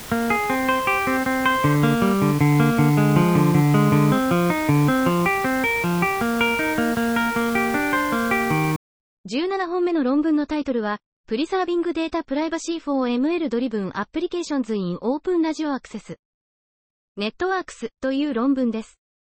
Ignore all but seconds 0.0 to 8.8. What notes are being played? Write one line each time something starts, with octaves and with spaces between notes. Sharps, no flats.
A#3
G#4
C4
C5
G4
C4
C4
C5
D3
A#3
G3
D3
D3
A#3
D3
G#3
F3
D3
D3
G#3
D3
C4
F3
D#4
D3
C4
F3
G4
C4
A#4
F3
G4
A#3
A#4
D#4
A#3
A#3
A#4
A#3
G4
D4
C5
A#3
G4
D#3